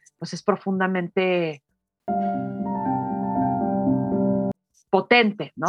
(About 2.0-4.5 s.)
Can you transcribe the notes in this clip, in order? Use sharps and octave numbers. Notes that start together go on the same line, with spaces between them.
G3 F5
C3
G3
A#5
A5
C3 G5
G3
A5
C3 F5
G5
G3
C3
G3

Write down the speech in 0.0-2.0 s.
pues es profundamente